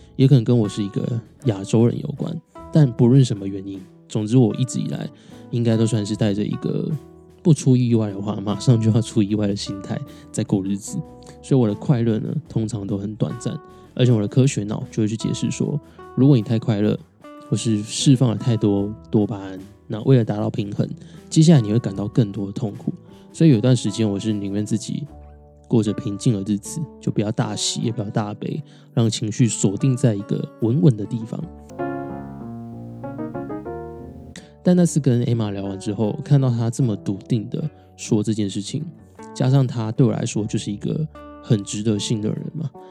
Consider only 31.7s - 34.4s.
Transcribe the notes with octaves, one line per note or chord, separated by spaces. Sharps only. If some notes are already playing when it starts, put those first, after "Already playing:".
Already playing: G#1
C#3 C#4 F4
C#2
A#2
A#1
C#3 C#4
A#3 D#4
C#2 C#4 F4
D#4 G#4
D#2 F4 A#4
F1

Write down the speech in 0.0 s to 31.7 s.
也可能跟我是一个亚洲人有关。但不论什么原因，总之我一直以来应该都算是带着一个不出意外的话，马上就要出意外的心态在过日子。所以我的快乐呢，通常都很短暂。而且我的科学脑就会去解释说，如果你太快乐，或是释放了太多多巴胺，那为了达到平衡，接下来你会感到更多的痛苦。所以有段时间，我是宁愿自己。过着平静的日子，就不要大喜，也不要大悲，让情绪锁定在一个稳稳的地方。